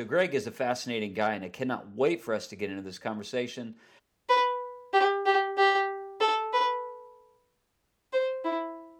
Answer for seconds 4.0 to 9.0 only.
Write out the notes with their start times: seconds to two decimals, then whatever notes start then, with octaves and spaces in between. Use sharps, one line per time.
4.29 B4
4.93 G4
5.26 G4
5.57 G4
6.21 A4
6.53 B4
8.13 C5
8.45 E4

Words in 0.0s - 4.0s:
So, Greg is a fascinating guy, and I cannot wait for us to get into this conversation.